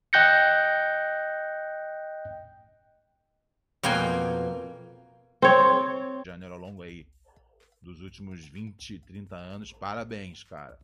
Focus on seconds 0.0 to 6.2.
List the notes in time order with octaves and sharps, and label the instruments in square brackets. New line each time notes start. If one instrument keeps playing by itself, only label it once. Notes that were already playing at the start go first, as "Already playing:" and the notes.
[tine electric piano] D#5 G5 F#6 G6 A#6 C#7
[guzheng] F2 B2 A#3 G5 G#5
[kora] C4 C#5